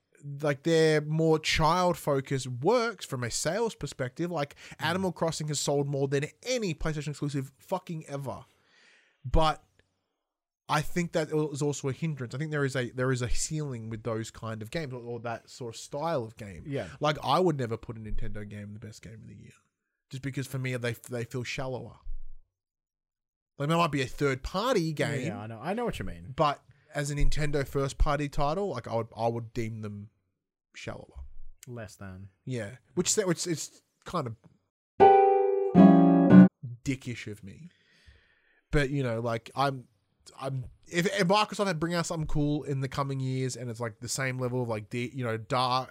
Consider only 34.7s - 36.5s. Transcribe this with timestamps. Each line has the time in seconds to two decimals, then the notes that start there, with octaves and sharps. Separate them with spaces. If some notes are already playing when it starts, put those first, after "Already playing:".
35.00 G4 G#4 B4 F#5 G5 A5
35.75 F3 G3 C#4 E4
36.30 C3 E3 F#3 D4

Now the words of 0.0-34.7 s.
like their more child focused works from a sales perspective. Like Animal hmm. Crossing has sold more than any PlayStation exclusive fucking ever. But I think that is also a hindrance. I think there is a there is a ceiling with those kind of games or, or that sort of style of game. Yeah. Like I would never put a Nintendo game in the best game of the year, just because for me they they feel shallower. Like there might be a third party game, Yeah, I know. I know what you mean. but as a Nintendo first party title, like I would I would deem them shallower. Less than. Yeah, which which it's kind of